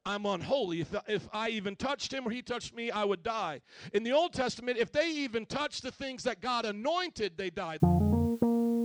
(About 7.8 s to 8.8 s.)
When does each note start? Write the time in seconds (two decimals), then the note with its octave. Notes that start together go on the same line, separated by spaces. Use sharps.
7.82 F2 D3 F3
8.00 G#3
8.12 A#3
8.42 A#3